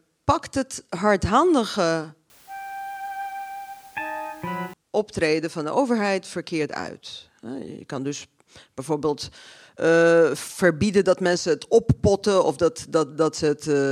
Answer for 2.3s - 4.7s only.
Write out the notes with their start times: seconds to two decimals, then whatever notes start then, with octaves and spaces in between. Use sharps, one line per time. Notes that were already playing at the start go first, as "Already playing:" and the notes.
2.48 G5
3.97 D#4 G#5 A5
4.43 F3 F#3 B5